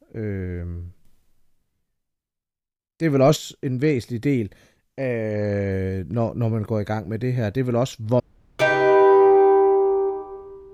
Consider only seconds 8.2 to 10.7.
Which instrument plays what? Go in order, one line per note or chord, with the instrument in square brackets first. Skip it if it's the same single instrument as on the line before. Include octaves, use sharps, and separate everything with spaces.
[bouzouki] D#4 G4 B4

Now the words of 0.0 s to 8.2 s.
Øh, det er vel også en væsentlig del øh, når, når man går i gang med det her, det er vel også, hvor